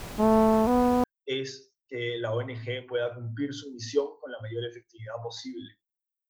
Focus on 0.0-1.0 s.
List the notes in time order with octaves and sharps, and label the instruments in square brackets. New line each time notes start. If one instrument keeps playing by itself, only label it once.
[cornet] A3
B3